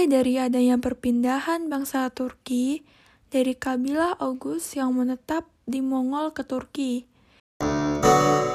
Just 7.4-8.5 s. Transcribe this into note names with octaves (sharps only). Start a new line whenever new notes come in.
D2
D3 F#3 B3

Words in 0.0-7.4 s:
dari adanya perpindahan bangsa Turki dari kabilah August yang menetap di Mongol ke Turki.